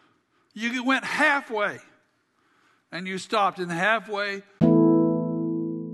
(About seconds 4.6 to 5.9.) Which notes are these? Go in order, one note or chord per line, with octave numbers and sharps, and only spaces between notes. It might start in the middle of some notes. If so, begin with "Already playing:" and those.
E3 A3 B3 E4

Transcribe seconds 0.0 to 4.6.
You went halfway and you stopped, and halfway